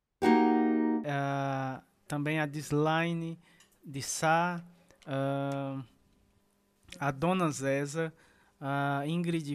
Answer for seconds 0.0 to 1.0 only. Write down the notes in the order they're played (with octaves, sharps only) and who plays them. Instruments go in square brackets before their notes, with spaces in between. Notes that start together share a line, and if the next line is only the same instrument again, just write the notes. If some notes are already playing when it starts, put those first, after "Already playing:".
[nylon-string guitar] A#3 D#4 F#4 G4